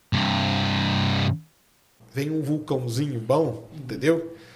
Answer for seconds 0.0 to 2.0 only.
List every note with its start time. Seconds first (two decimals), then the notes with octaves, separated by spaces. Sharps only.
0.13 G2 C3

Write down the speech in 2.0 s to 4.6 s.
vem um vulcãozinho bom, entendeu?